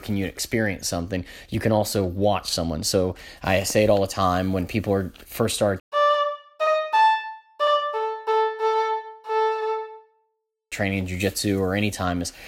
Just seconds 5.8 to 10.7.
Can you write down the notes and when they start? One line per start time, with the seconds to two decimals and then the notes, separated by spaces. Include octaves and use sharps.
5.94 D5
6.60 D#5
6.93 A5
7.60 D5
7.94 A4
8.27 A4
8.61 A4
9.27 A4